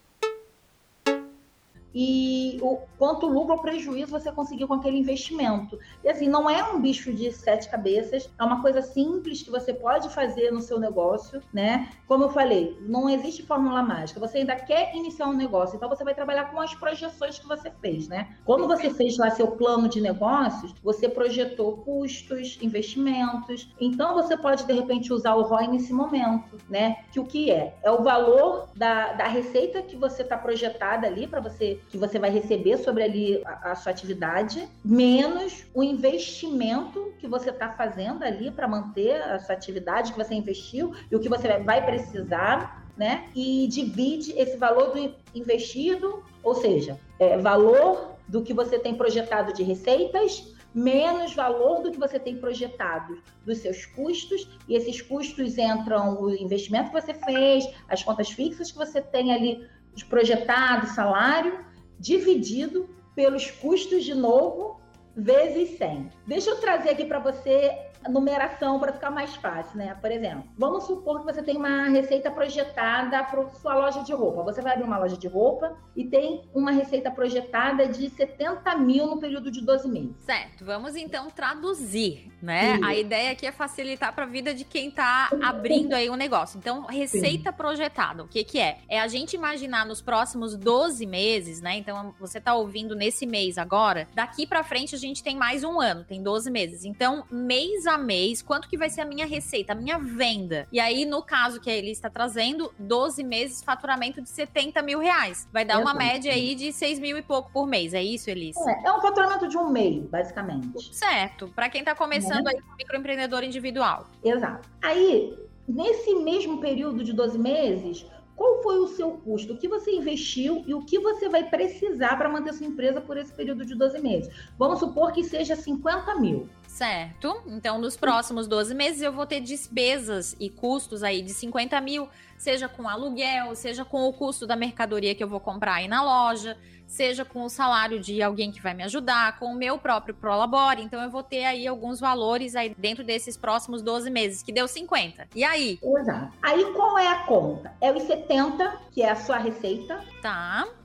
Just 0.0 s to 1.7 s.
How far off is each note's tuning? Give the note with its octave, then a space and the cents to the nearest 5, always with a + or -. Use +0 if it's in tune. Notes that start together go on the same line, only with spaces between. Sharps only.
A4 +0 E6 -45
C#4 +20 A4 +0 C#5 +0